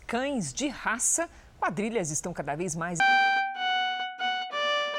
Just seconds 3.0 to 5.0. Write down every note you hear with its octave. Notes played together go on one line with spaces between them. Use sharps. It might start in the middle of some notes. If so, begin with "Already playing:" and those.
Already playing: G5
F#5
F#5
D5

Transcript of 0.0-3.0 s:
cães de raça, quadrilhas estão cada vez mais